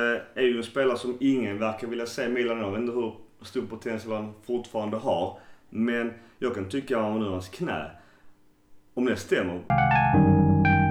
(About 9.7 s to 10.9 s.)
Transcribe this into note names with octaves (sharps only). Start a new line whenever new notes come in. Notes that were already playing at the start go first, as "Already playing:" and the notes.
Already playing: C2 C3 D#3 G#3 F5 G5 G#5 D6
F#5
A5
G#5
G1 F#2 D#3 G3
G5